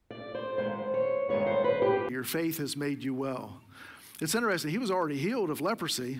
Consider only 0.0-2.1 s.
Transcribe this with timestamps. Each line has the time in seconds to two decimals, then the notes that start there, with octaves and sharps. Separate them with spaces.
0.11 D5
0.35 C5
0.58 G2 D#3 G#3 B3 C5
0.94 C#5
1.29 G2 D#3 G#3 B3 C#5
1.46 C5
1.64 B4
1.82 G4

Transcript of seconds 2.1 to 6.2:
Your faith has made you well. It's interesting. He was already healed of leprosy.